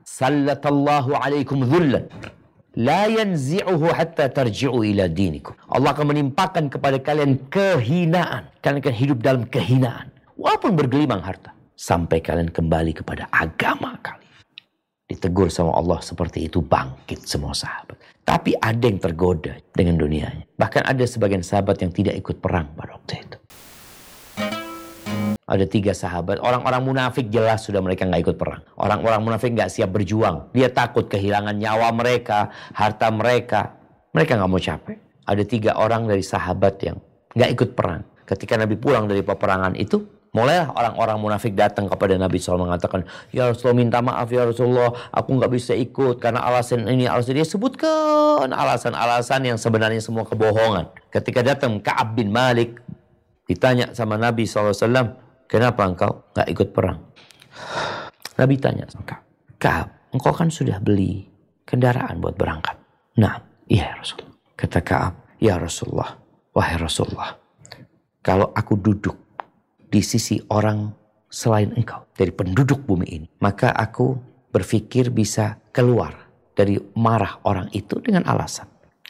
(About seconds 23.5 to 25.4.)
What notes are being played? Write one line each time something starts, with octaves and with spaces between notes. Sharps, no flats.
G#3 C4 D#4
E4
D#2 G#2 G#3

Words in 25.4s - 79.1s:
Ada tiga sahabat. Orang-orang munafik jelas sudah mereka nggak ikut perang. Orang-orang munafik nggak siap berjuang. Dia takut kehilangan nyawa mereka, harta mereka. Mereka nggak mau capek. Ada tiga orang dari sahabat yang nggak ikut perang. Ketika Nabi pulang dari peperangan itu, mulailah orang-orang munafik datang kepada Nabi SAW mengatakan, Ya Rasulullah minta maaf ya Rasulullah, aku nggak bisa ikut karena alasan ini, alasan dia sebutkan alasan-alasan yang sebenarnya semua kebohongan. Ketika datang Ka'ab bin Malik, ditanya sama Nabi SAW, Kenapa engkau nggak ikut perang? Nabi tanya sama Ka'ab. Engkau kan sudah beli kendaraan buat berangkat. Nah, iya ya Rasulullah. Kata Ka'ab, ya Rasulullah, wahai Rasulullah. Kalau aku duduk di sisi orang selain engkau, dari penduduk bumi ini, maka aku berpikir bisa keluar dari marah orang itu dengan alasan.